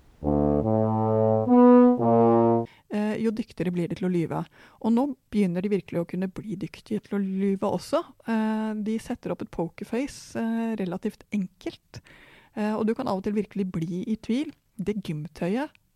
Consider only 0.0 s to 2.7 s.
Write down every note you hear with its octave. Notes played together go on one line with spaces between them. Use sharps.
D2
A2
B3
A#2